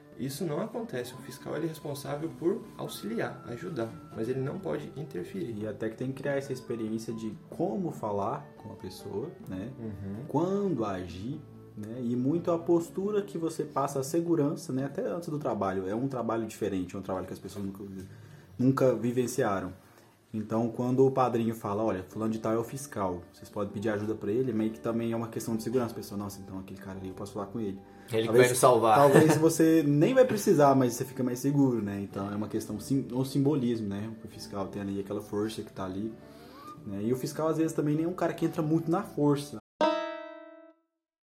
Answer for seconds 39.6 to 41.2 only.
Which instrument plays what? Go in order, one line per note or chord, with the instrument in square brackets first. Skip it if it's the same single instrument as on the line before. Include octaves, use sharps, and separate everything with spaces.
[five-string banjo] D#4 E4